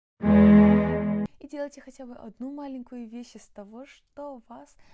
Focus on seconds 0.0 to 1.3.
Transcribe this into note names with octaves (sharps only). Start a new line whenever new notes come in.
E2 G#3